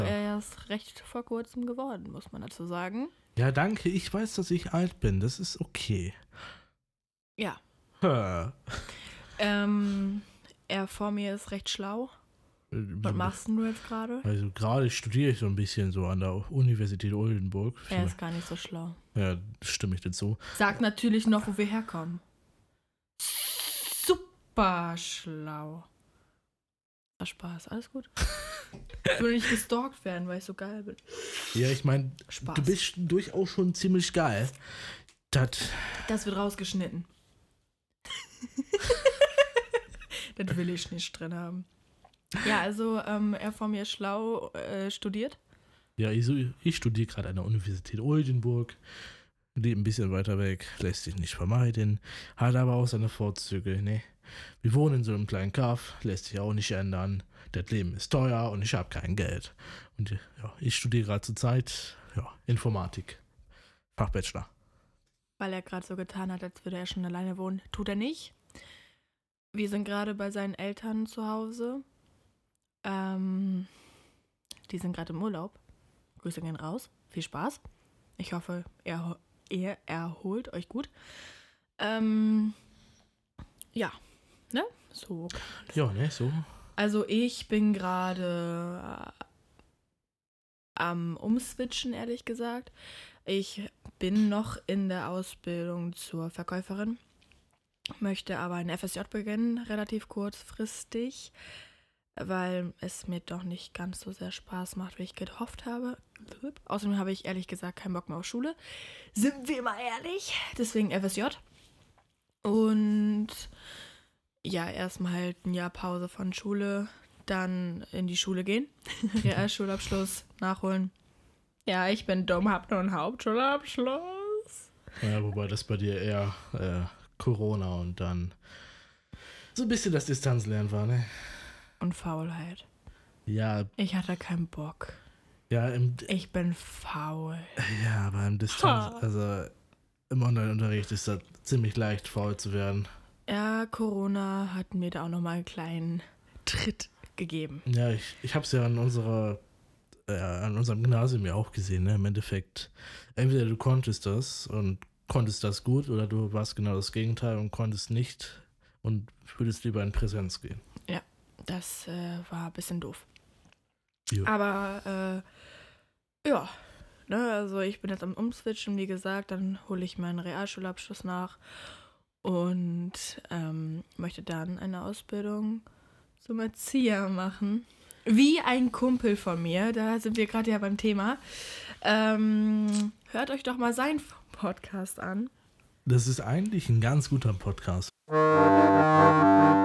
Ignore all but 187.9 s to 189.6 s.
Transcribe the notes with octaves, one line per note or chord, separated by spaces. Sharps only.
D#3
G2
D#3
D#3
G2
G2
D#3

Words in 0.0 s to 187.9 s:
erst recht vor kurzem geworden, muss man dazu sagen. Ja, danke. Ich weiß, dass ich alt bin. Das ist okay. Ja. Ähm, er vor mir ist recht schlau. Was machst denn du jetzt gerade? Also gerade studiere ich so ein bisschen so an der Universität Oldenburg. Er ist gar nicht so schlau. Ja, stimme ich dazu. Sag natürlich noch, wo wir herkommen. Super schlau. War Spaß, alles gut. Ich will nicht gestalkt werden, weil ich so geil bin. Ja, ich meine, du bist durchaus schon ziemlich geil. Das, Das wird rausgeschnitten. das will ich nicht drin haben. Ja, also ähm, er vor mir schlau äh, studiert. ja, ich, ich studiere gerade an der Universität Oldenburg. Lebe ein bisschen weiter weg, lässt sich nicht vermeiden, hat aber auch seine Vorzüge, ne? Wir wohnen in so einem kleinen Kaff, lässt sich auch nicht ändern. Das Leben ist teuer und ich habe kein Geld. Und ja, ich studiere gerade zur Zeit ja, Informatik. Fachbachelor. Weil er gerade so getan hat, als würde er schon alleine wohnen. Tut er nicht. Wir sind gerade bei seinen Eltern zu Hause. Ähm, die sind gerade im Urlaub. Grüße gehen raus. Viel Spaß. Ich hoffe, ihr, ihr erholt euch gut. Ähm, ja, ne? So. Ja, ne, so. Also ich bin gerade äh, am Umswitchen, ehrlich gesagt. Ich bin noch in der Ausbildung zur Verkäuferin, möchte aber ein FSJ beginnen, relativ kurzfristig, weil es mir doch nicht ganz so sehr Spaß macht, wie ich gehofft habe. Außerdem habe ich ehrlich gesagt keinen Bock mehr auf Schule. Sind wir mal ehrlich? Deswegen FSJ. Und ja, erstmal halt ein Jahr Pause von Schule, dann in die Schule gehen, Realschulabschluss nachholen. Ja, ich bin dumm, hab nur einen Hauptschulabschluss. Ja, wobei das bei dir eher äh, Corona und dann so ein bisschen das Distanzlernen war, ne? Und Faulheit. Ja, Ich hatte keinen Bock. ja, im, Ich bin faul. ja, aber im Distanz, Ha. also im Online-Unterricht ist das ziemlich leicht, faul zu werden. Ja, Corona hat mir da auch nochmal einen kleinen Tritt gegeben. Ja, ich, ich habe es ja an unserer, äh, an unserem Gymnasium ja auch gesehen, ne? Im Endeffekt, entweder du konntest das und konntest das gut oder du warst genau das Gegenteil und konntest nicht und würdest lieber in Präsenz gehen. Ja, das äh, war ein bisschen doof. Jo. Aber äh, ja, ne, also ich bin jetzt am Umswitchen, wie gesagt, dann hole ich meinen Realschulabschluss nach und ähm, möchte dann eine Ausbildung zum Erzieher machen. Wie ein Kumpel von mir, da sind wir gerade ja beim Thema. Ähm, hört euch doch mal seinen Podcast an. Das ist eigentlich ein ganz guter Podcast.